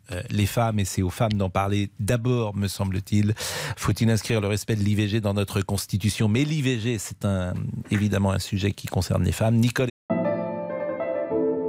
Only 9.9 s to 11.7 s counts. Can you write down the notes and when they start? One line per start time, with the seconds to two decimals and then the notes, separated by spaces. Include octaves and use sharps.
10.10 A2 F3 E5
10.25 D5
10.70 C5
10.80 D5
10.89 C5
11.00 E5
11.15 D5
11.30 F2 E3 A4
11.53 A4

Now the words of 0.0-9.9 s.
euh, les femmes et c'est aux femmes d'en parler. D'abord, me semble-t-il, faut-il inscrire le respect de l'IVG dans notre constitution? Mais l'IVG, c'est évidemment un sujet qui concerne les femmes. Nicole